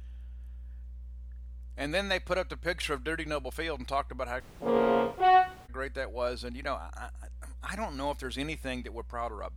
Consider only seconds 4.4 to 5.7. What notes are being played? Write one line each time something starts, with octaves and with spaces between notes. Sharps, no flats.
E2 C#3 F3 A#3
F#4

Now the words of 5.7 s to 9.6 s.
great that was. And you know, I, I, I don't know if there's anything that we're prouder of